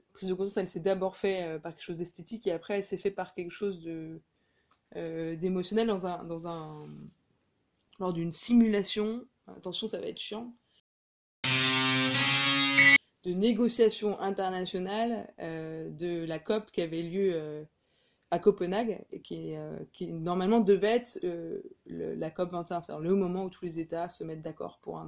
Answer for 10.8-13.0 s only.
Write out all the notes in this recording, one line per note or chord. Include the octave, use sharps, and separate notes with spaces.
C3
C#4 G#4
B6 C#7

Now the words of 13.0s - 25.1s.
De négociation internationale euh, de la COP qui avait lieu à Copenhague et qui, qui normalement devait être la COP 21, c'est-à-dire le moment où tous les États se mettent d'accord pour un